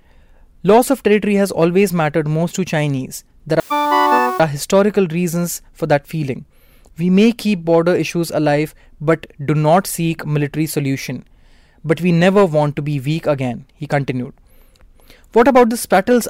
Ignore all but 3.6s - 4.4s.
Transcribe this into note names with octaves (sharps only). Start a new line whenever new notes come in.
D4 D6
F#4 B5
B3 A5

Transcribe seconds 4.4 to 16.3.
are historical reasons for that feeling. We may keep border issues alive but do not seek military solution. But we never want to be weak again, he continued. What about the Spratly